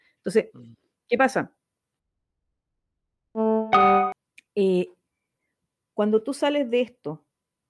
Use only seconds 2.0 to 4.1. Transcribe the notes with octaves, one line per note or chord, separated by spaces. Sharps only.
A3
G3 F#5 D#6